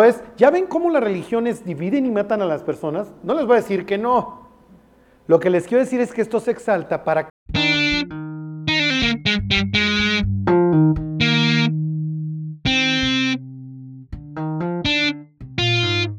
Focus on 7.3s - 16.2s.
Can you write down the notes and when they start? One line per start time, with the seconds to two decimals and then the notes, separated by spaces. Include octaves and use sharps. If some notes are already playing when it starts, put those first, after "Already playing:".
7.49 D3
7.55 D#3 D4
7.74 D3
7.92 F3
8.10 D#3
8.68 D#4
8.79 D4
8.90 C4
9.02 D3 A#3
9.26 G#3
9.39 G2
9.51 G3
9.56 G2
9.74 F2 G#3
9.99 G2
10.23 G2
10.47 F3
10.72 D#3
10.96 D#3
11.21 A#3
12.66 D#3 C4
13.02 C3
14.12 D3
14.36 D#3
14.60 F3
14.85 D#3 D4
15.03 D3
15.41 C3
15.58 A#2 F4
15.83 G#2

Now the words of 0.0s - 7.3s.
es, ¿ya ven cómo las religiones dividen y matan a las personas? No les voy a decir que no. Lo que les quiero decir es que esto se exalta para